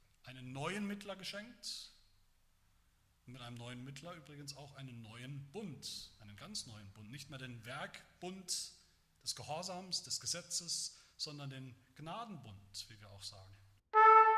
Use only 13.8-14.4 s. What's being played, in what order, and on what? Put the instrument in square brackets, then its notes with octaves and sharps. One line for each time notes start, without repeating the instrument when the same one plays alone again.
[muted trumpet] A4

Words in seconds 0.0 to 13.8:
einen neuen Mittler geschenkt, mit einem neuen Mittler übrigens auch einen neuen Bund, einen ganz neuen Bund. Nicht mehr den Werkbund des Gehorsams, des Gesetzes, sondern den Gnadenbund, wie wir auch sagen.